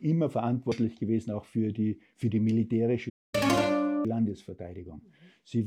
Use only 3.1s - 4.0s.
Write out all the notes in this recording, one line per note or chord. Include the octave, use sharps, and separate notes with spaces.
D4
C#4
F4
D4